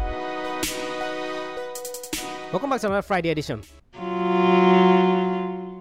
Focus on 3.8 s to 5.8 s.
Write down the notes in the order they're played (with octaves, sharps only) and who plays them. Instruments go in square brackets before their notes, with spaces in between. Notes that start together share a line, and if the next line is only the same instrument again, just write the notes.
[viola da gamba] F#3 F4